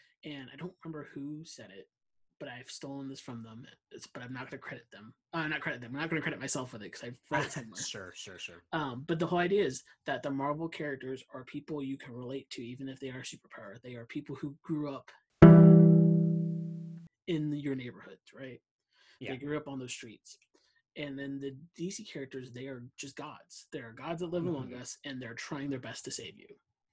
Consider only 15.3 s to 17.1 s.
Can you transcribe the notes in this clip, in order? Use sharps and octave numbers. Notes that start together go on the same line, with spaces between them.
E3 G3